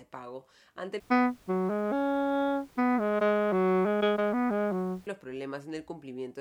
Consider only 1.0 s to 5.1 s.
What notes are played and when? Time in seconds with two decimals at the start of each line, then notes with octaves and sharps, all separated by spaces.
1.11 B3
1.48 F#3
1.70 G#3
1.92 C#4
2.78 B3
2.99 G#3
3.21 G#3
3.53 F#3
3.86 G#3
4.02 G#3
4.18 G#3
4.33 B3
4.51 G#3
4.72 F#3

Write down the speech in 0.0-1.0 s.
de pago ante